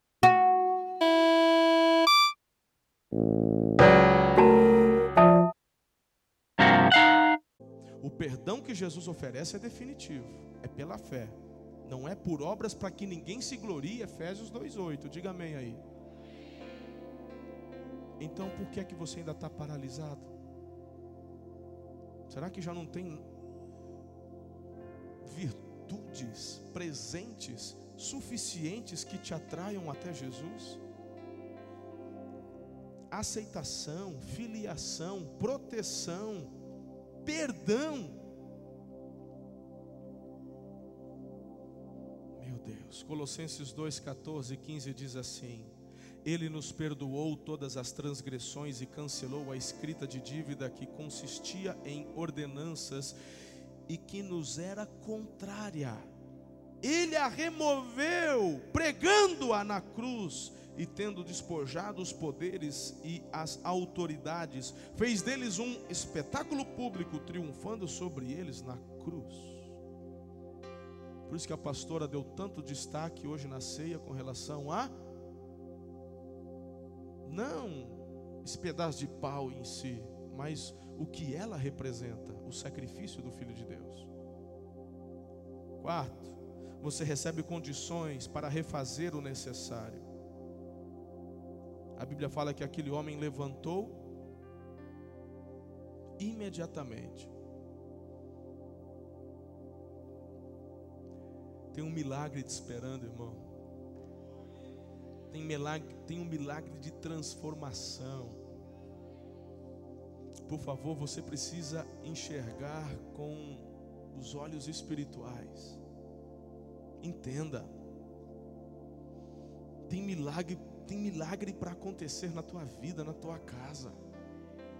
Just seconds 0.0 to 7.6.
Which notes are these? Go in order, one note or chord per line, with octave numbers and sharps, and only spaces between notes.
F#4
E4
D6
A1
C#2 F#3 E4 B4 D5
A3 F#4 A#4 A5 A#5
F3 D5 E5 A5 D#6
G2 C3 F3 A#3 F#4
D#4 F5 F#5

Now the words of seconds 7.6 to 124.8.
O perdão que Jesus oferece é definitivo, é pela fé. Não é por obras para que ninguém se glorie, Efésios 2,8. Diga amém aí. Então por que é que você ainda está paralisado? Será que já não tem virtudes presentes suficientes que te atraiam até Jesus? Aceitação, filiação, proteção, perdão. Deus, Colossenses 2, 14 e 15 diz assim: ele nos perdoou todas as transgressões e cancelou a escrita de dívida que consistia em ordenanças e que nos era contrária. Ele a removeu, pregando-a na cruz e tendo despojado os poderes e as autoridades, fez deles um espetáculo público, triunfando sobre eles na cruz. Por isso que a pastora deu tanto destaque hoje na ceia com relação a não esse pedaço de pau em si, mas o que ela representa, o sacrifício do Filho de Deus. Quarto, você recebe condições para refazer o necessário. A Bíblia fala que aquele homem levantou imediatamente. Tem um milagre te esperando, irmão. Tem, milagre, tem um milagre de transformação. Por favor, você precisa enxergar com os olhos espirituais. Entenda. Tem milagre, tem milagre para acontecer na tua vida, na tua casa.